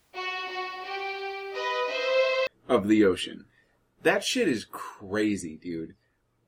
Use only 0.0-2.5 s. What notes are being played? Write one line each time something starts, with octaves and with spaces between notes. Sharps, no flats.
F#4
F#4
G4
B4 D#5
C5 E5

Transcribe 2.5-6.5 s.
of the ocean. That shit is crazy, dude.